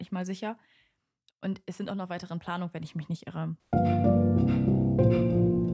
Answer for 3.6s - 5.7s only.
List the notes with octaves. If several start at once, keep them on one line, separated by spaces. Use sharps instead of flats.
G1 G2 F3 A#3 F5
G1 G2 F3 A#3 D5
C2 C3 A#3
C2 C3 A#3
A#1 A#2 F3 C5
A#1 A#2 F3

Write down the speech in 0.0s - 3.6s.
nicht mal sicher. Und es sind auch noch weitere in Planung, wenn ich mich nicht irre.